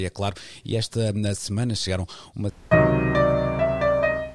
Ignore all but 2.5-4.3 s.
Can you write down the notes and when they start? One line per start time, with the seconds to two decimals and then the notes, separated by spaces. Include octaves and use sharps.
2.71 C#2 C3 D#3 F#3 D#5
3.15 D5
3.59 E5
3.81 D5
4.03 D#5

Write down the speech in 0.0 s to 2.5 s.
é claro, e esta semana chegaram uma